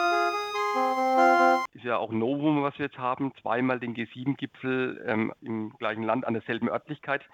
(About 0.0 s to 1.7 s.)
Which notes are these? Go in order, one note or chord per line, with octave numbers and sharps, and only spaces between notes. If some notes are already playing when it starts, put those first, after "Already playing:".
Already playing: F4 D#6
G#4
G#4
G#4 C6
C4
C4
F4 C6
C4